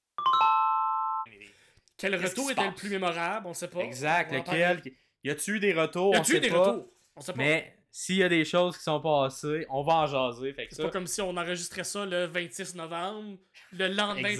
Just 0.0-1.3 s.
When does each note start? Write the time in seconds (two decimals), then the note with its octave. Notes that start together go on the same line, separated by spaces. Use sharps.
0.18 D6
0.26 C6
0.33 E6
0.41 A5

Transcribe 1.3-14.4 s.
et des- Quel Qu'est-ce retour qui se était le passe? plus mémorable, on sait pas. Exact, On lequel. Y a-tu eu des retours? Y On a-tu sait eu des pas. retours? On sait pas. Mais s'il y a des choses qui sont passées, on va en jaser. Fait que C'est ça, pas comme si on enregistrait ça le 26 novembre, le lendemain Exact.